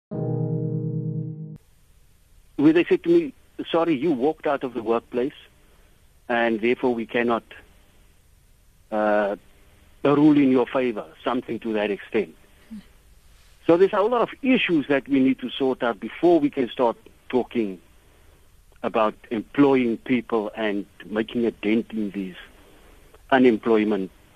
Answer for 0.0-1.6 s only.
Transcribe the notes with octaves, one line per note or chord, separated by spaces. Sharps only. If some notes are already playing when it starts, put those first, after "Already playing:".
B2 D#3 E3 G#3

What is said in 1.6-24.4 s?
where they said to me, "Sorry, you walked out of the workplace, and therefore we cannot uh, rule in your favor." Something to that extent. So there's a whole lot of issues that we need to sort out before we can start talking about employing people and making a dent in these unemployment